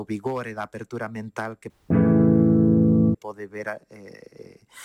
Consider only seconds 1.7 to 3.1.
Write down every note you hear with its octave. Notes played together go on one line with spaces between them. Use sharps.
F2 A2 C#3 E3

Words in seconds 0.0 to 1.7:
vigor e da apertura mental que